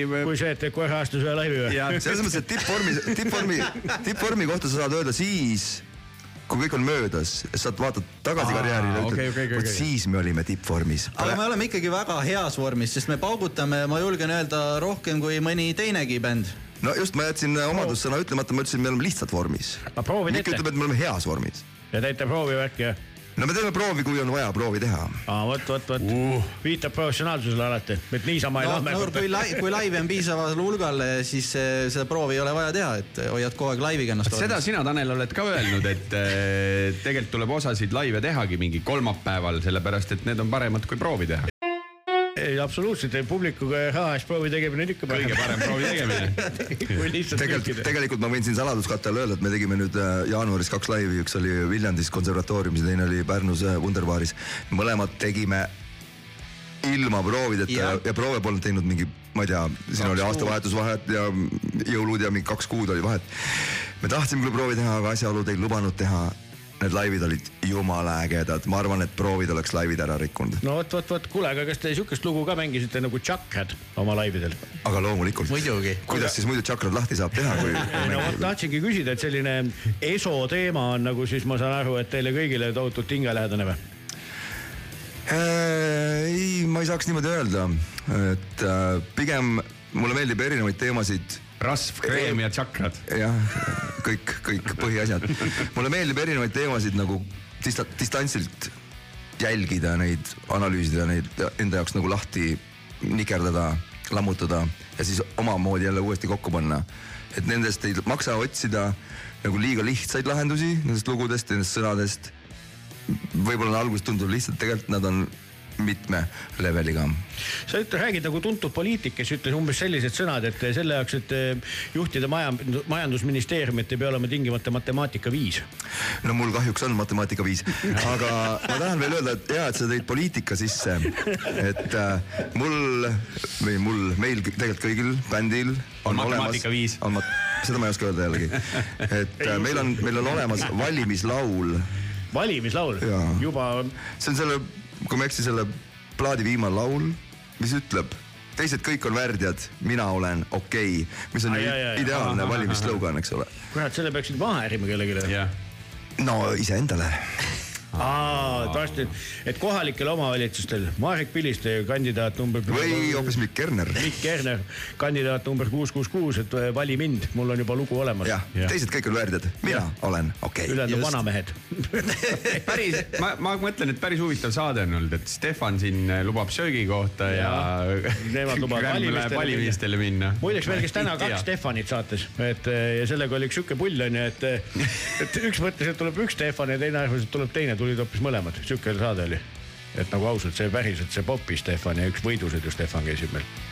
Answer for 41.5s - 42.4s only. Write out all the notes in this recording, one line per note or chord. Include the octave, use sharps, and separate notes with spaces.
F4
F#4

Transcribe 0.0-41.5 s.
kui see, et teed kohe aastas ühe laivi või? selles mõttes, et tippvormi, tippvormi, tippvormi kohta sa saad öelda siis kui kõik on möödas, saad vaatad tagasi Aa, karjäärile ja ütled okay,, okay, vot okay. siis me olime tippvormis. aga me oleme ikkagi väga heas vormis, sest me paugutame, ma julgen öelda, rohkem kui mõni teinegi bänd no just, ma jätsin omadussõna ütlemata, ma ütlesin, me oleme lihtsalt vormis. Mikk ütleb, et me oleme heas vormis. ja teete proovivärki, jah? No me teeme proovi, kui on vaja proovi teha. aa, vot, vot, vot uh., viitab professionaalsusele alati, et niisama ei no, lähe. no kui lai-, kui laivi on piisaval hulgal, siis eh, seda proovi ei ole vaja teha, et hoiad kogu aeg laiviga ennast. seda sina, Tanel, oled ka öelnud, et äh, tegelikult tuleb osasid laive tehagi mingi kolmapäeval, sellepärast et need on paremad kui proovi teha.